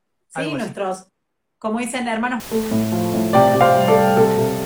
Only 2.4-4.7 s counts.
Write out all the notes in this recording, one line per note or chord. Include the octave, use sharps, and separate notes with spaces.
A3
A2
F3
A2
C3 D5 G5
C3
C5 F5
G3
A4 D5
G3
C3 A4
C3